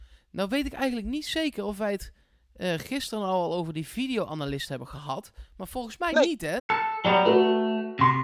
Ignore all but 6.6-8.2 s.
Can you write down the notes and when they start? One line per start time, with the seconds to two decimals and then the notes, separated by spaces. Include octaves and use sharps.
6.70 A4
7.05 F#3 G3 B3 D5 A#5
7.25 A3 F#4 A4 B4
7.99 C3 C6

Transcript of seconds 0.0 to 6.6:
Nou weet ik eigenlijk niet zeker of wij het eh, gisteren al over die videoanalist hebben gehad. Maar volgens mij Nee. niet, hè?